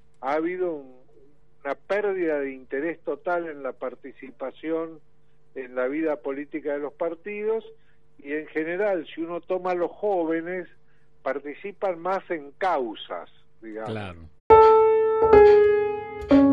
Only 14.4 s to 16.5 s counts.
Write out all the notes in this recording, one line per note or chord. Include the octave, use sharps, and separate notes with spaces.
A4
A4
G#4
C#4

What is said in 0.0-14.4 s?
ha habido un- una pérdida de interés total en la participación en la vida política de los partidos y en general, si uno toma a los jóvenes, participan más en causas, digamos. Claro.